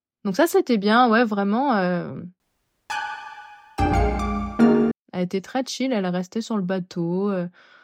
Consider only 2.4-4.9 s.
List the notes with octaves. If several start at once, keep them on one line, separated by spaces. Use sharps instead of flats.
G#5 A5 D6 F#6 G6
A#1 F2 D4 G#4 G5 E7
G#3 F5 C#7
D6
D#3 A#3 F#4 G#4 F6 A6